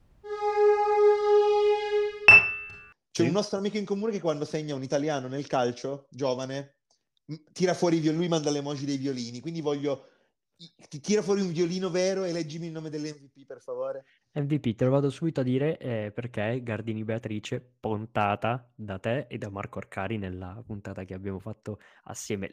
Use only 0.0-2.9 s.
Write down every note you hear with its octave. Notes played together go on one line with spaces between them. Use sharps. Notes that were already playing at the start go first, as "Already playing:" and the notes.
G#4
E7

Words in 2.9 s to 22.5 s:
C'è Sì. un nostro amico in comune che quando segna un italiano nel calcio, giovane, tira fuori i violini, lui manda le emoji dei violini, quindi voglio ti tira fuori un violino vero e leggimi il nome dell'MVP, per favore. MVP, te lo vado subito a dire eh, perché Gardini Beatrice, puntata da te e da Marco Arcari nella puntata che abbiamo fatto assieme.